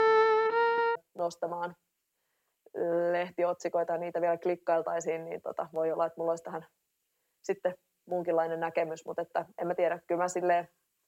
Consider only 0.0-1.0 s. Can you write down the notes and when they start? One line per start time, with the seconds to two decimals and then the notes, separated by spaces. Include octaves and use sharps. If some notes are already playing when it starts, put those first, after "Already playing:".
Already playing: A4
0.52 A#4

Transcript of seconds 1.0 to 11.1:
nostamaan lehtiotsikoita ja niitä vielä klikkailtaisiin, niin tota, voi olla, että mulla olisi tähän sitten muunkinlainen näkemys, mutta että en mä tiedä, kyllä mä silleen